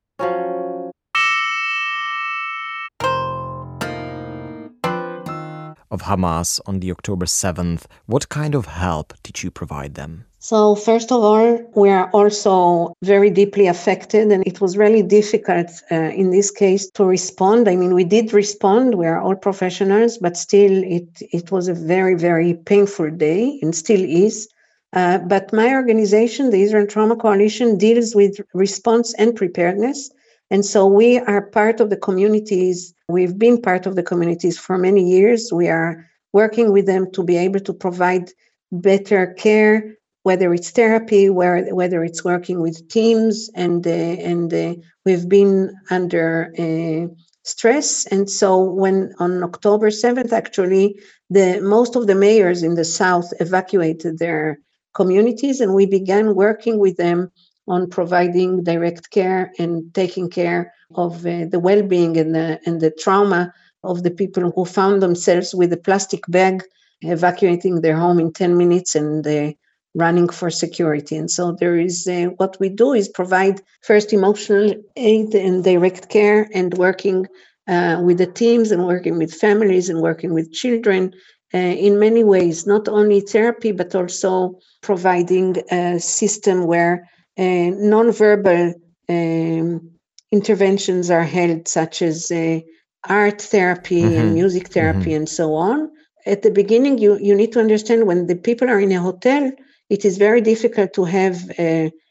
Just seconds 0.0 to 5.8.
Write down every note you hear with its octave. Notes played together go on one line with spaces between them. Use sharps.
F3 F#3 C#4
D6 E6 A#6 C#7 E7 G7
F1 A#4 C5
A2 F3 A#3 D#4
F3 C4 D4 B4 C5 F#6
D#3 F4 E6